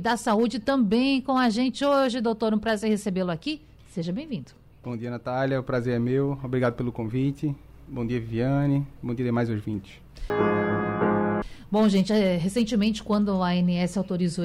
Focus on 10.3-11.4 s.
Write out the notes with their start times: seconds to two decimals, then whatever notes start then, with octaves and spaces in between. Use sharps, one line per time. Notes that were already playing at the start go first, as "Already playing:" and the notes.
Already playing: A1 G#4
10.38 G#2 F3 G#3
10.70 A1
11.01 G#2 F3 G#3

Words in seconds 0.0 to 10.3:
da Saúde, também com a gente hoje. Doutor, um prazer recebê-lo aqui. Seja bem-vindo. Bom dia, Natália. O prazer é meu. Obrigado pelo convite. Bom dia, Viviane. Bom dia demais ouvintes.